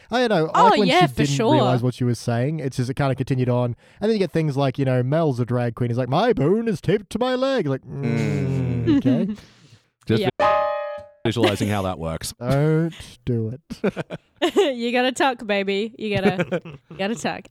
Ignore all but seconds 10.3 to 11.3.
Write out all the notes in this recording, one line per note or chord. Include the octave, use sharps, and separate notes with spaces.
D5 D#5 G#5 C6 D#6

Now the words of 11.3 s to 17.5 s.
visualizing how that works. don't do it. you gotta tuck, baby. You gotta, you gotta tuck.